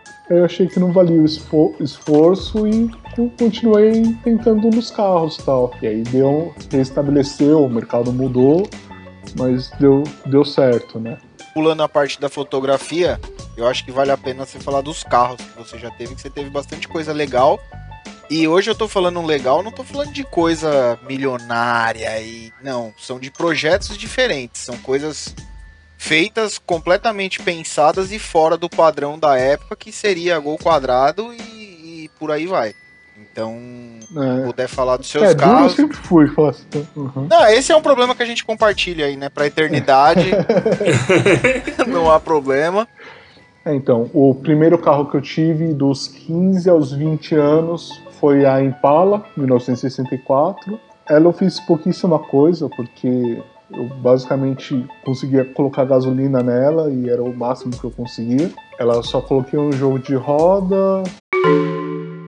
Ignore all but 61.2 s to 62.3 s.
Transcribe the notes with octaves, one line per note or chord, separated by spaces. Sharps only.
F#4
E3 D4 A4